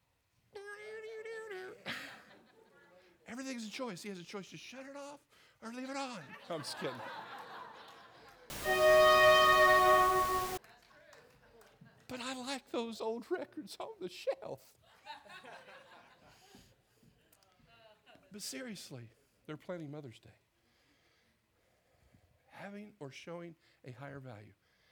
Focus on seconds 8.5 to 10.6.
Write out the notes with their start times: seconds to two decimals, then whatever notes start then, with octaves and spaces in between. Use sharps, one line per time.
8.68 F#4 D#5